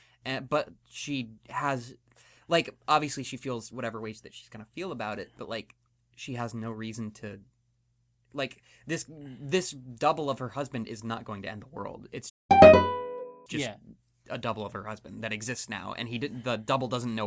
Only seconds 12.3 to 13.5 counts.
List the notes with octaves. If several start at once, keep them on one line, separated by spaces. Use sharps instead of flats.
G5
D#5
B4